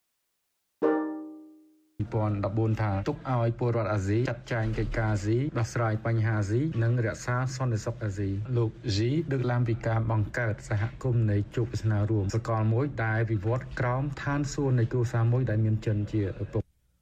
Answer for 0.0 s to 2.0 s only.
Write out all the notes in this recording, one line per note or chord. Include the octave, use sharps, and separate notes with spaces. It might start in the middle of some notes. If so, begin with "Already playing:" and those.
D#4 G4 A#4 C5 D5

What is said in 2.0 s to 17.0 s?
2014ថាទុកឲ្យពលរដ្ឋអាស៊ីចាត់ចែងកិច្ចការអាស៊ីដោះស្រាយបញ្ហាអាស៊ីនិងរក្សាសន្តិសុខអាស៊ីលោកជីដឹកឡើងពីការបង្កើតសហគមន៍នៃជោគវាសនារួមសកលមួយដែលវិវត្តក្រោមឋានសួគ៌នៃគ្រួសារមួយដែលមានចិនជាឪពុក